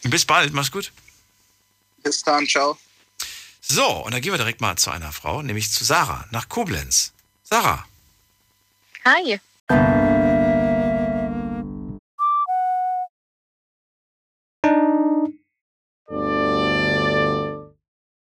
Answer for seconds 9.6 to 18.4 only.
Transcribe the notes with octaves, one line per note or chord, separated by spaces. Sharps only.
G1 C2 A#3 B3 E5 A5 G6
D6
F#5
D4 D#4
G1 D2 A4 D5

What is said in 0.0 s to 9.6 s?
Bis bald, mach's gut. Bis dann, ciao. So, und dann gehen wir direkt mal zu einer Frau, nämlich zu Sarah, nach Koblenz. Sarah, Hi.